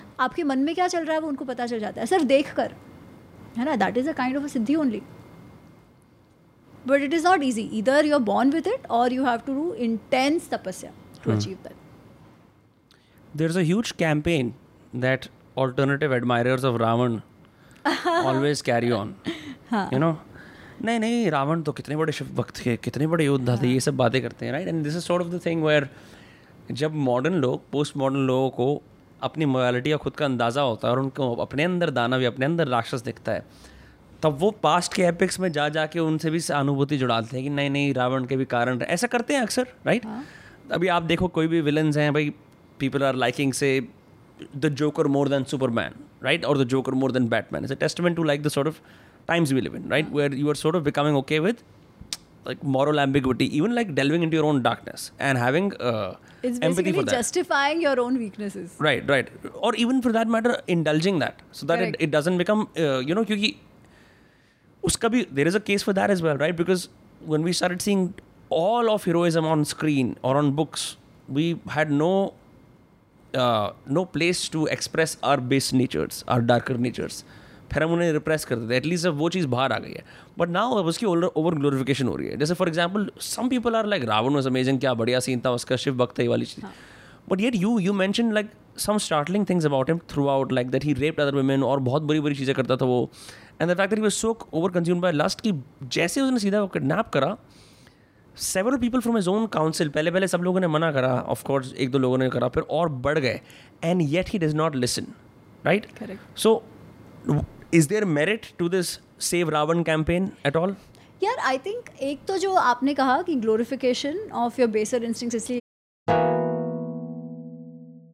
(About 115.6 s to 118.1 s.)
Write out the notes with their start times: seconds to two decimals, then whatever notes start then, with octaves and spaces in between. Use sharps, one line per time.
116.08 E3 A#3 B3 F#4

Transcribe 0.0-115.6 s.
आपके मन में क्या चल रहा है वो उनको पता चल जाता है. सिर्फ़ देख कर. है ना? That is a kind of a siddhi only but it is not easy इधर you are born with it और you have to do intense tapasya to achieve that there's a huge campaign that alternative admirers of Ravan always carry on. you know, नहीं नहीं रावण तो कितने बड़े शिव भक्त थे कितने बड़े योद्धा थे ये सब बातें करते हैं right and this is sort of the thing where जब मॉडर्न लोग पोस्ट मॉडर्न लोगों को अपनी मोयलिटी या खुद का अंदाज़ा होता है और उनको अपने अंदर दाना भी अपने अंदर राक्षस दिखता है तब वो पास्ट के एपिक्स में जा जा के उनसे भी अनुभूति जुड़ाते हैं कि नहीं नहीं रावण के भी कारण ऐसा करते हैं अक्सर राइट हाँ? अभी आप देखो कोई भी विलन्स हैं भाई पीपल आर लाइकिंग से the Joker more than Superman right और the Joker more than Batman is a testament to like the sort of times we live in right where you are sort of becoming okay with like moral ambiguity, even like delving into your own darkness and having uh, it's empathy for that. justifying your own weaknesses. Right, right, or even for that matter, indulging that so that it, it, doesn't become uh, you know, because uska bhi, there is a case for that as well, right? Because when we started seeing all of heroism on screen or on books, we had no uh, no place to express our base natures, our darker natures. फिर हम उन्हें repress करते थे at least अब वो चीज़ बाहर आ गई है। बट नाउ अब उसकी ओवर ग्लोरिफिकेशन हो रही है। जैसे for example some people are like Ravan was amazing क्या बढ़िया सीन था उसका शिव भक्त वाली चीज़। But yet you you mention like some startling things about him throughout like that he raped other women और बहुत बड़ी बड़ी चीज़ें करता था वो। And the fact that he so over consumed by lust की जैसे उसने सीधा किडनैप करा several people from his own council पहले पहले सब लोगों ने मना करा ऑफकोर्स एक दो लोगों ने करा फिर और बढ़ गए। And yet he does not listen right so is there merit to this save Ravan campaign at all यार आई थिंक एक तो जो आपने कहा कि glorification of your baser instinct इसलिए